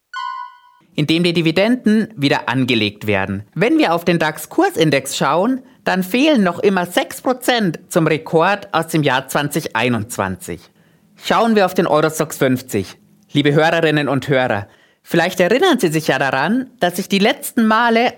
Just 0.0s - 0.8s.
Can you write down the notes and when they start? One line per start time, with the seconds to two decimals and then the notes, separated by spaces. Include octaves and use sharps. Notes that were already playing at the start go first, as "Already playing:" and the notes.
0.13 F#6
0.16 C6
0.19 B5